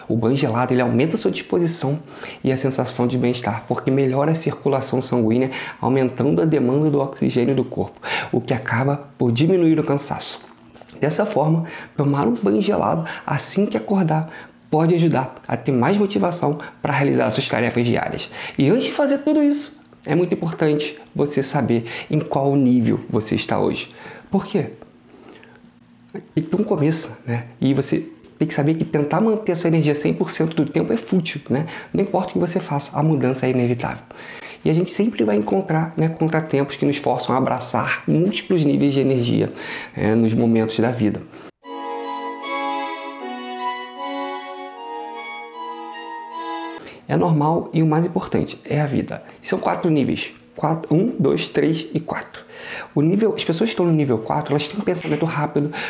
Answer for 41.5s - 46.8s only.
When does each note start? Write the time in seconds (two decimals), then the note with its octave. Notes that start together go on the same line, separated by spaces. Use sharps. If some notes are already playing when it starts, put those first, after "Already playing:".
41.64 A#3 C#4 E4 G#4 B5
42.03 B5
42.42 C#4 E4 G#4 C#6
42.81 C#6
43.21 B3 F#4
43.59 B5
43.97 C#4 F#4 B5
44.76 A#3 D#4 G#4 A#5
45.15 C#6
45.54 A#3 E4 G#4 B5
45.92 A#5
46.32 A#3 E4 G#4 B5